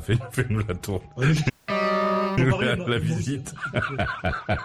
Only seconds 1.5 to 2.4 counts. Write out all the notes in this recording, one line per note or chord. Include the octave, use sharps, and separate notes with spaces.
F#3 G3 D#5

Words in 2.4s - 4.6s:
la, la visite.